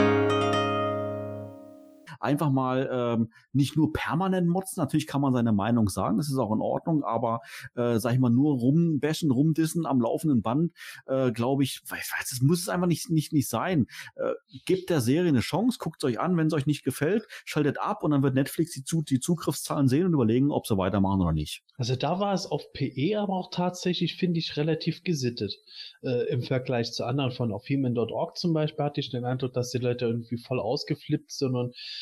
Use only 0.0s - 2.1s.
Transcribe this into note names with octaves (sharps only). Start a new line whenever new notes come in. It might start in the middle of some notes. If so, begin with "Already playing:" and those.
Already playing: G#2 G#3 C#4 D#5 F5
D#5
F5
D#5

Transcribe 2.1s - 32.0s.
Einfach mal ähm, nicht nur permanent motzen. Natürlich kann man seine Meinung sagen, das ist auch in Ordnung, aber äh, sag ich mal, nur rumbashen, rumdissen am laufenden Band, äh, glaube ich, weiß, weiß, das muss es einfach nicht, nicht, nicht sein. Äh, gebt der Serie eine Chance, guckt es euch an, wenn es euch nicht gefällt, schaltet ab und dann wird Netflix die, die Zugriffszahlen sehen und überlegen, ob sie weitermachen oder nicht. Also da war es auf PE aber auch tatsächlich, finde ich, relativ gesittet. Äh, Im Vergleich zu anderen von auf He-Man.org zum Beispiel hatte ich den Eindruck, dass die Leute irgendwie voll ausgeflippt sind und